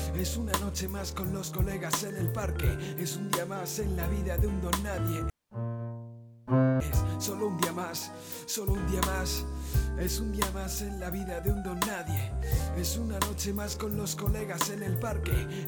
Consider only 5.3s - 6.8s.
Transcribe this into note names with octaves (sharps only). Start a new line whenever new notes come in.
A#2
C3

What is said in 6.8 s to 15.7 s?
Es solo un día más, solo un día más. Es un día más en la vida de un don nadie. Es una noche más con los colegas en el parque.